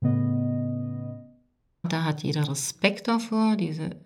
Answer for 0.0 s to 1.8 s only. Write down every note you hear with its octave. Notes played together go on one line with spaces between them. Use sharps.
A2 C#3 B3 D#5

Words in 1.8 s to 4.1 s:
da hat jeder Respekt davor. Diese